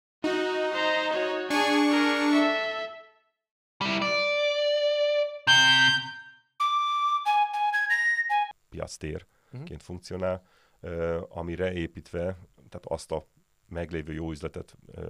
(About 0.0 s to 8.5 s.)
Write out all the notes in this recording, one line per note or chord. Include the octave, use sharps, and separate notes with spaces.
D#4 F#4
C5 A#5
F#4 C#5
D4 G#4 G#5 C#6
G#4 A#4
A4 E5
G3 E4
D5
C3 G6
D6
G#5
G#5
G#6
A#6
G#5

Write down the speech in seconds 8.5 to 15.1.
piactérként uh-huh. funkcionál, amire építve, tehát azt a meglévő jó üzletet